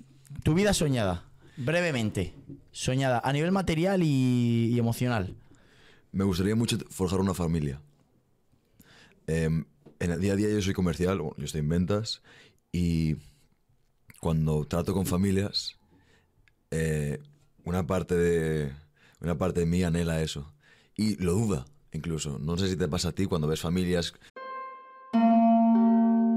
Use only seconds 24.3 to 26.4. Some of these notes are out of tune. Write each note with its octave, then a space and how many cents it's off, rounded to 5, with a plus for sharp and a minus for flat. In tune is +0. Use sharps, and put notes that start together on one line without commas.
C5 +10
A#3 -35
G4 -40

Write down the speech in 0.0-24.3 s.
tu vida soñada. Brevemente. Soñada. A nivel material y, y emocional. Me gustaría mucho forjar una familia. Em, en el día a día yo soy comercial, bueno, yo estoy en ventas y cuando trato con familias, eh, una parte de una parte de mí anhela eso y lo duda. incluso. No sé si te pasa a ti cuando ves familias